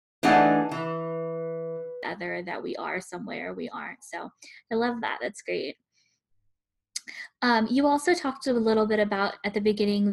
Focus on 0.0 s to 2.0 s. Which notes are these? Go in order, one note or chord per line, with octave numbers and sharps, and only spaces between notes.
E3 A3 D4 D#4 G#4 F#5
E3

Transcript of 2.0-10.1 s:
other that we are somewhere or we aren't. So i love that. That's great. Um, you also talked a little bit about at the beginning